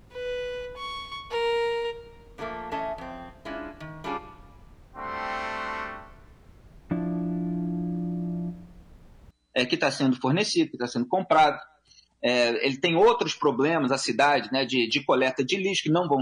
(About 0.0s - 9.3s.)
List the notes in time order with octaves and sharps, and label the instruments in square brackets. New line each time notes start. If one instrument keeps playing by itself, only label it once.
[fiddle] B4
C#6
A#4
[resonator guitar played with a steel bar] A#2 D3 F3 A3 A#3
E3 A3 C#4 D#5 A5
F2 C4
G#3 C#4 D4 E4 F4
D#3
G3 A3 C#4 D4 F4 G#4
[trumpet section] G3 A3 C4 D4 F#4 C6
[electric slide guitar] F3 D4 E4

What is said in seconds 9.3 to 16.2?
é, que está sendo fornecido, que está sendo comprado. ele tem outros problemas, a cidade, né, de, de coleta de lixo, que não vão